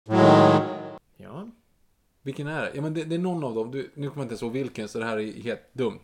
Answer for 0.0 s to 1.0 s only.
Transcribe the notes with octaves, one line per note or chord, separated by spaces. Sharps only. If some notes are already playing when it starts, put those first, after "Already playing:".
A2 D#3 F#3 G#3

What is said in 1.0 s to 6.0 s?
Ja. Vilken är det? Ja, men det, det är någon av dem. Du, nu kommer jag inte ihåg vilken, så det här är helt dumt.